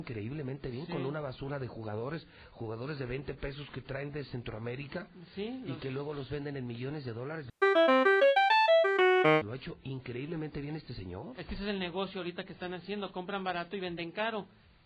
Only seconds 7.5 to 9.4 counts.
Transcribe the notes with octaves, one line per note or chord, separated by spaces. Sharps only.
G4
E4
C4
G4
C#5
G5
A5
E5
G4
F#4
D#3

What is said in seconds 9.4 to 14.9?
Lo ha hecho increíblemente bien este señor. Es que ese es el negocio ahorita que están haciendo, compran barato y venden caro.